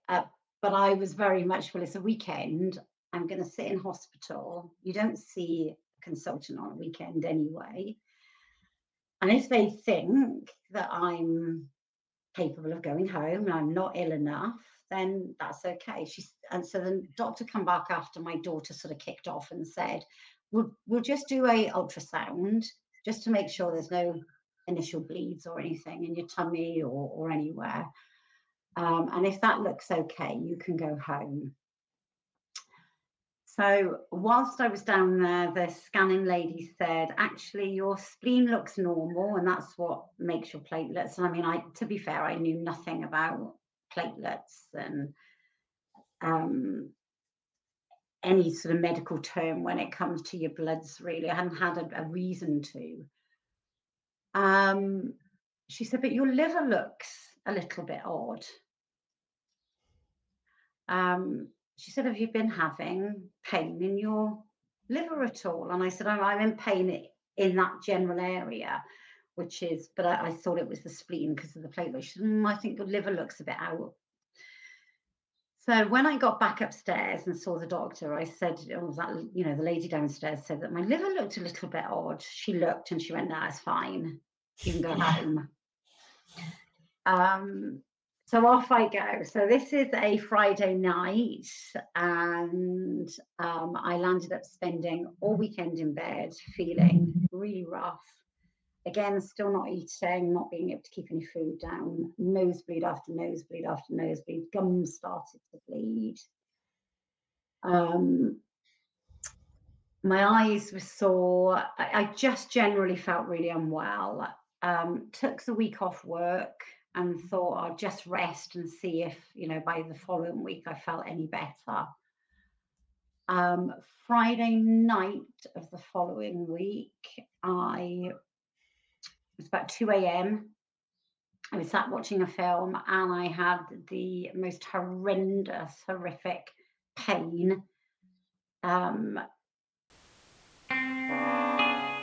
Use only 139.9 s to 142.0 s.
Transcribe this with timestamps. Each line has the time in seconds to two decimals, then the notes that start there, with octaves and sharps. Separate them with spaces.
140.71 C4
141.09 C#3 B3 D4
141.59 G#4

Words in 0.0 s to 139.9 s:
Uh, but I was very much, well, it's a weekend. I'm going to sit in hospital. You don't see a consultant on a weekend anyway. And if they think that I'm capable of going home and I'm not ill enough, then that's okay. She's and so the doctor come back after my daughter sort of kicked off and said, "We'll we'll just do a ultrasound just to make sure there's no initial bleeds or anything in your tummy or, or anywhere. Um, and if that looks okay, you can go home. So, whilst I was down there, the scanning lady said, actually, your spleen looks normal, and that's what makes your platelets. And I mean, I to be fair, I knew nothing about platelets and um, any sort of medical term when it comes to your bloods, really. I hadn't had a, a reason to. Um, she said, but your liver looks a little bit odd. Um, she said, have you been having pain in your liver at all? And I said, I'm, I'm in pain in that general area, which is, but I, I thought it was the spleen because of the platelet. She said, mm, I think your liver looks a bit out. So when I got back upstairs and saw the doctor, I said, "Oh, that you know, the lady downstairs said that my liver looked a little bit odd." She looked and she went, "No, it's fine. You can go home." Um, so off I go. So this is a Friday night, and um, I landed up spending all weekend in bed, feeling really rough again, still not eating, not being able to keep any food down, nosebleed after nosebleed after nosebleed, gums started to bleed. Um, my eyes were sore. I, I, just generally felt really unwell. Um, took the week off work and thought I'll just rest and see if, you know, by the following week I felt any better. Um, Friday night of the following week, I was about 2 a.m. I was sat watching a film and I had the most horrendous, horrific pain um,